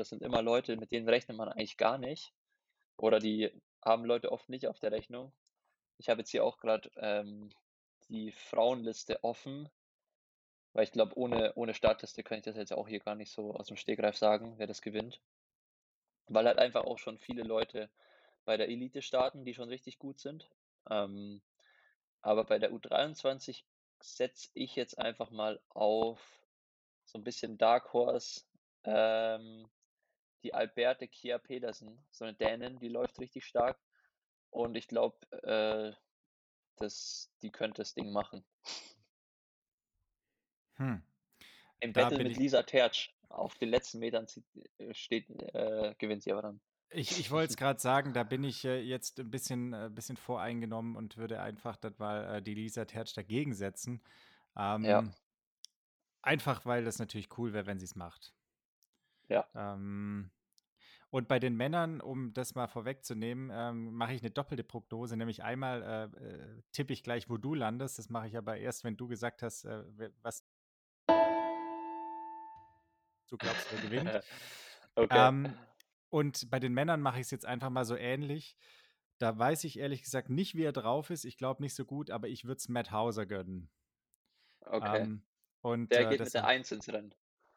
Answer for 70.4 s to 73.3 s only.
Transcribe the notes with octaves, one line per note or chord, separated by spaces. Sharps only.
E4 A5